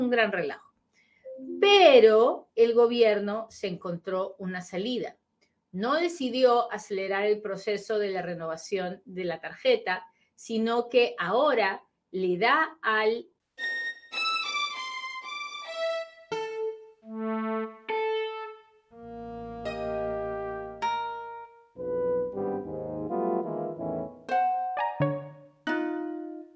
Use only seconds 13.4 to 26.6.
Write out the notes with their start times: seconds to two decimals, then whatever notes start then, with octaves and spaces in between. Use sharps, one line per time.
13.59 A#6
14.15 E6
14.47 D6
14.77 C6
15.23 D6
15.68 E5
16.32 A4
17.04 A3
17.90 A4
18.95 A1 A#3
19.65 G4 D#5
20.82 A#4
21.78 B1 F2 B4
22.33 G#1 G2 G3 B3 C4 G4
22.65 D#2 G#2
23.09 F#3 G3 A3 B3 F4
23.43 D#3 E3 G#3 A#3 E4 F4
23.77 E2 A2 D#3 E3 C#4 E4
24.29 C5 F#5
24.77 D5 G#5 A#5
25.00 D3 C#5
25.67 D#4 F4 F#6